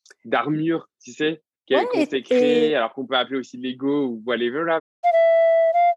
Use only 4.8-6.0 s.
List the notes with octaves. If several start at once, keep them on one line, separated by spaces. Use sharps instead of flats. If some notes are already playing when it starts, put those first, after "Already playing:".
F5
E5
F5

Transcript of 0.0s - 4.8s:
d'armure, tu sais, qu'on s'est créée, alors qu'on peut appeler aussi l'ego ou whatever, là,